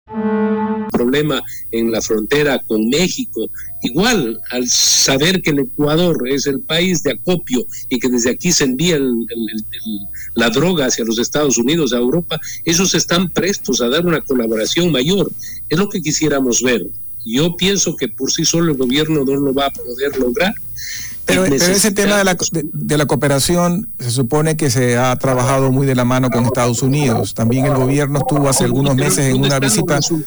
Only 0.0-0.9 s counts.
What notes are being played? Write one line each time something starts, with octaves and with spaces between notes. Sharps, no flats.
G#3 A3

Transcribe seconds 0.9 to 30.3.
problema en la frontera con México. Igual, al saber que el Ecuador es el país de acopio y que desde aquí se envía la droga hacia los Estados Unidos, a Europa, ellos están prestos a dar una colaboración mayor. Es lo que quisiéramos ver. Yo pienso que por sí solo el gobierno no lo va a poder lograr, Pero, ese tema de la, de, la, cooperación se supone que se ha trabajado muy de la mano con Estados Unidos. También el gobierno estuvo hace algunos meses en una visita.